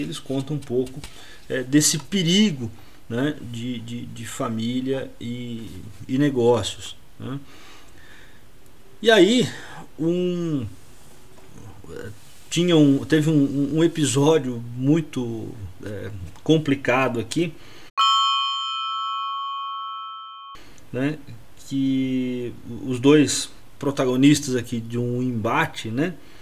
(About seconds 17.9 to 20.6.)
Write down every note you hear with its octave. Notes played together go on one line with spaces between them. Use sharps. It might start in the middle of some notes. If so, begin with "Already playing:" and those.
C#6 E6 G7